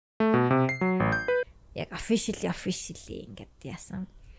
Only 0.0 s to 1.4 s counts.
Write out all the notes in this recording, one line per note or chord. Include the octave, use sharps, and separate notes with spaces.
A3
B2
C3
C7
F#3
A1
G6
B4